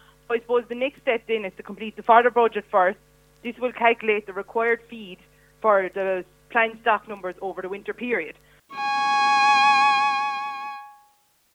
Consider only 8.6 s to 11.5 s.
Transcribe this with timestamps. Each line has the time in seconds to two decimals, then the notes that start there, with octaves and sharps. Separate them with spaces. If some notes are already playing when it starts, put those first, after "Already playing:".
8.76 G#5 C#6